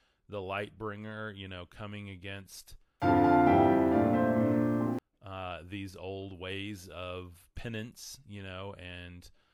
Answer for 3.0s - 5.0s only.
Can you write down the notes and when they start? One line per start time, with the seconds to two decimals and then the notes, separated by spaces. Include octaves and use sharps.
3.02 F2 D3 F3 F5 A5
3.24 F5 A5
3.46 F2 E3 G3 E5 G5
3.91 A#2 A3 D4 D5 F5
4.13 C5 E5
4.36 A#2 A3 D4
4.80 F3 C4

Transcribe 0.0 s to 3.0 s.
the light bringer, you know, coming against